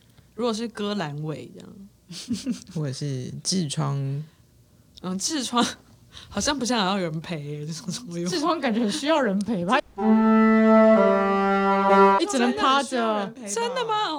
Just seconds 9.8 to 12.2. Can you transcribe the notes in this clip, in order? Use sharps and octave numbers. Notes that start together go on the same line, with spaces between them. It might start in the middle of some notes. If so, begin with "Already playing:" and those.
G3
A3
G3
G3